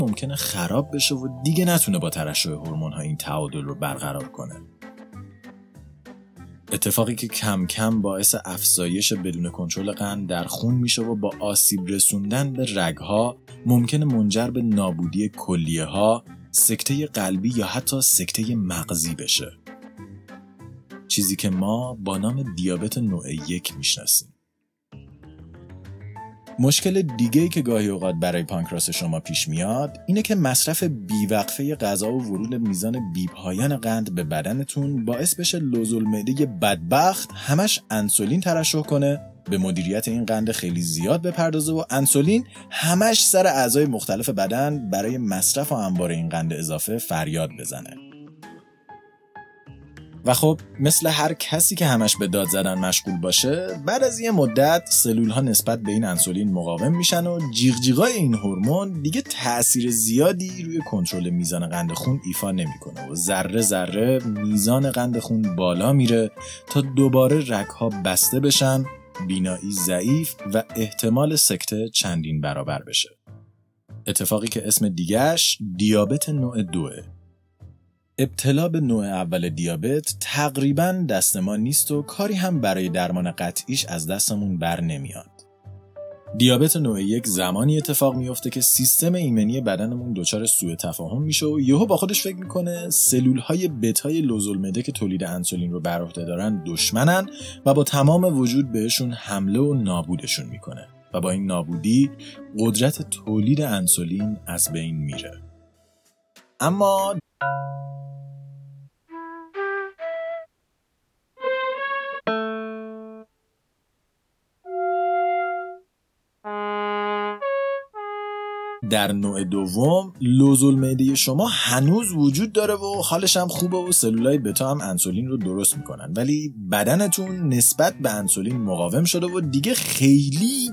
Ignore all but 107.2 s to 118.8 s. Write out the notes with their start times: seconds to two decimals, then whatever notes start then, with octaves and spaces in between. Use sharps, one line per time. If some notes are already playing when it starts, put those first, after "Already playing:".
107.41 C#3 F5 B5 F#6
109.10 E4
109.55 G4
110.00 E5
111.42 C5
111.78 C#5
112.27 A3
114.67 F#4 F5
116.46 G#3
117.41 C#5
117.96 G#4